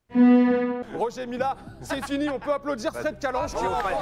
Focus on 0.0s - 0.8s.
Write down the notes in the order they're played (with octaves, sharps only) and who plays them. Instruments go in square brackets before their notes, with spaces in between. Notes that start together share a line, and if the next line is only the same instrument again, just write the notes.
[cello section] B3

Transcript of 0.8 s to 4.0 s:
Roger Mila, c'est fini. On peut applaudir Fred Calange qui remporte.